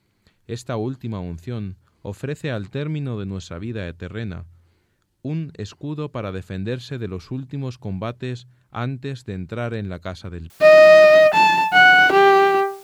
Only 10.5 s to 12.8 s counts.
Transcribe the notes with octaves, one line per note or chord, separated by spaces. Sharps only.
D#5
A5
F#5
G4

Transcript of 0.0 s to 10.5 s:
Esta última unción ofrece al término de nuestra vida terrena un escudo para defenderse de los últimos combates antes de entrar en la casa del